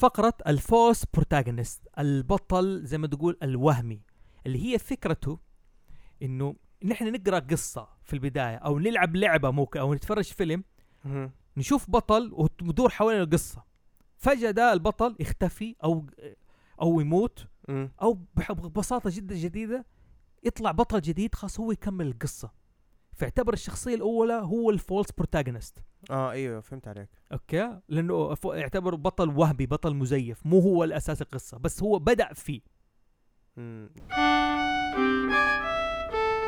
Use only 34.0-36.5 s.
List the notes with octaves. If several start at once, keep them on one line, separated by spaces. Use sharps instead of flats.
D4 F#5
F#5
C4 G4
D5 G#5
E5
A4